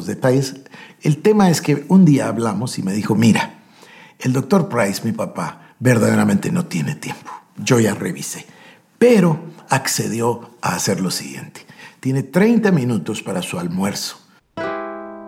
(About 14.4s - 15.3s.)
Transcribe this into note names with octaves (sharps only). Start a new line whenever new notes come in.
G#3 E4 G4 B4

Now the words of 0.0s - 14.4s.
detalles. El tema es que un día hablamos y me dijo, mira, el doctor Price, mi papá, verdaderamente no tiene tiempo. Yo ya revisé, pero accedió a hacer lo siguiente. Tiene 30 minutos para su almuerzo.